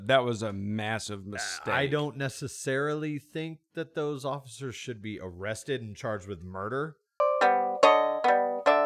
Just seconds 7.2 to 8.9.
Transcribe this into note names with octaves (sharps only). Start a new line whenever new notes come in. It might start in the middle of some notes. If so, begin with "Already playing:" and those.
Already playing: C5 D5
G3 B3
D3 C#5 D#5
G3 B3
D3 D5 E5